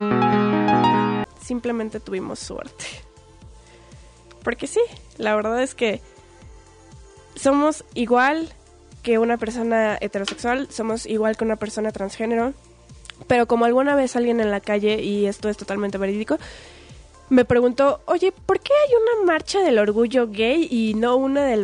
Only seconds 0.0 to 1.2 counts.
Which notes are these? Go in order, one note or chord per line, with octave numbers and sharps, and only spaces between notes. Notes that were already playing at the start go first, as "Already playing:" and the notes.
Already playing: G#3 E6
B2
G#5
G#3
D#4
B2 G#5
A#5
G#3